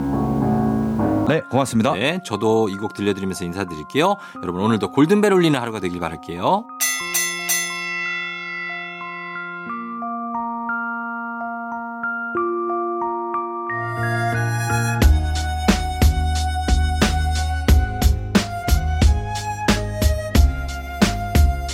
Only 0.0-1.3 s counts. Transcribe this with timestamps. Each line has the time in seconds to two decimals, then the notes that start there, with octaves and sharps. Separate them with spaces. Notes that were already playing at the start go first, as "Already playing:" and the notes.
Already playing: C#2 C#3
0.13 A1 A2
0.41 A1 A2
0.99 G#1 G#2